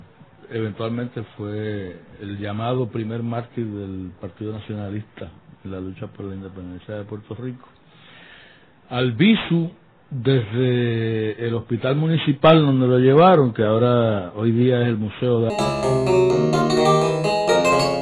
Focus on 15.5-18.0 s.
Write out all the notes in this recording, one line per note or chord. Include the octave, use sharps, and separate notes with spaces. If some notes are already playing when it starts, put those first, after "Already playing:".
Already playing: G#3
C#2 E4
C3
F#3
D#2
D#2 F4
F#4
D#3
G4
E3
G#3
F2 A#4
C5
C#3
C#5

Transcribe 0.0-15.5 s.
eventualmente fue el llamado primer mártir del Partido Nacionalista en la lucha por la independencia de Puerto Rico. al BISU desde el hospital municipal donde lo llevaron, que ahora hoy día es el Museo de